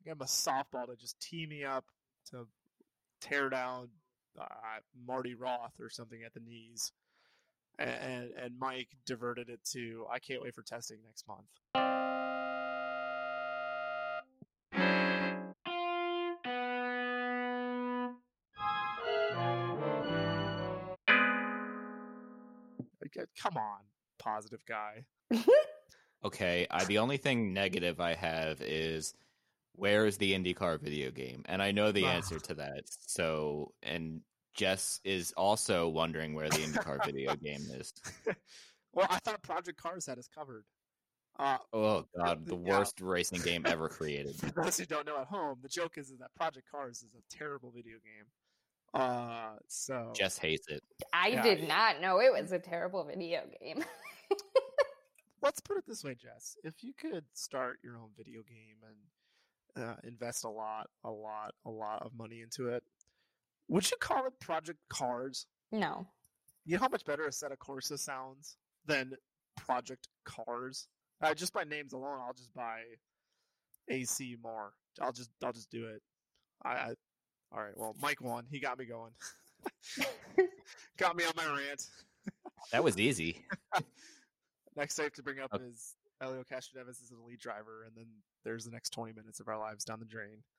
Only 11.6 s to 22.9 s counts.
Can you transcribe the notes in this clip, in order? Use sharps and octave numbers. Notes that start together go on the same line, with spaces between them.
C4 D5 D#5 F5
F#3 C#4 D4 E4 G#4 C5
F4
B3
G#5 C6 D#6 E6 G#6
G#4 A#4 E5 F5 F6 F#6
B2 F3 F4 D5 G#5
D3 D#3 A3 D4 E4 C5
G#1 E3 G3 D4 B4 F#6
F#3
G#3 B3 C4 G#4 B4 D5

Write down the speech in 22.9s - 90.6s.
Like, uh, come on, positive guy. Okay, I, the only thing negative I have is where is the IndyCar video game? And I know the answer to that. So, and Jess is also wondering where the IndyCar video game is. well, I thought Project Cars had us covered. Uh, Oh god, the Yeah. worst racing game ever created. for those who don't know at home, the joke is, is that Project Cars is a terrible video game. Uh, so Jess hates it. I Yeah. did not know it was a terrible video game. let's put it this way, Jess. If you could start your own video game and uh, invest a lot, a lot, a lot of money into it, would you call it Project Cars? no. You know how much better Assetto Corsa sounds than Project Cars? Uh, just by names alone, I'll just buy AC more. I'll just I'll just do it. I, I all right. Well, Mike won. He got me going. got me on my rant. That was easy. Next I have to bring up Okay. is Elio Castroneves is the lead driver, and then there's the next 20 minutes of our lives down the drain.